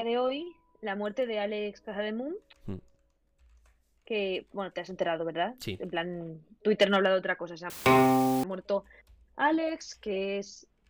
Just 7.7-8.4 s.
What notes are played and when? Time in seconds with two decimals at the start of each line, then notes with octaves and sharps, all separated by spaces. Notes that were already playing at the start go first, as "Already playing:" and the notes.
7.86 C3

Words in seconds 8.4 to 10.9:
muerto Alex, que es